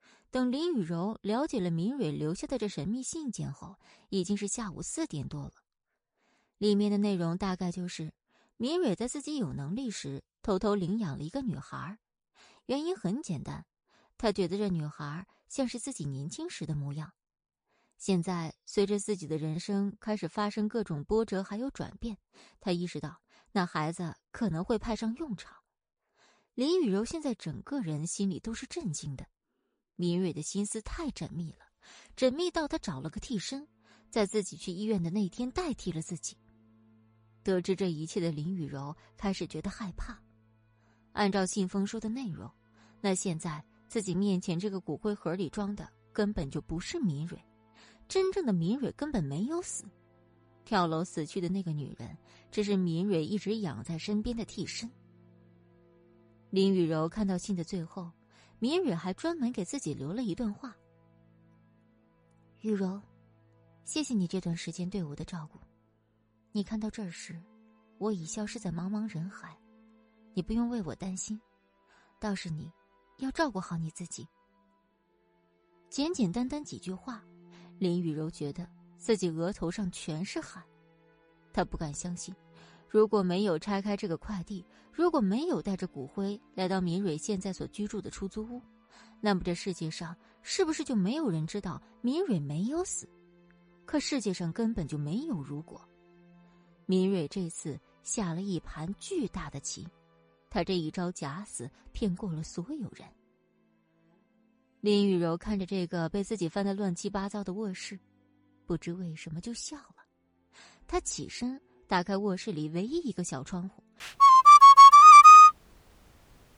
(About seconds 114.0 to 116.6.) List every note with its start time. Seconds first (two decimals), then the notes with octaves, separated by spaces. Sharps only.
114.21 C#6
114.29 C6
114.45 D6
114.61 C#6
114.77 C#6
114.92 D6
115.02 D#6
115.12 D6
115.24 D#6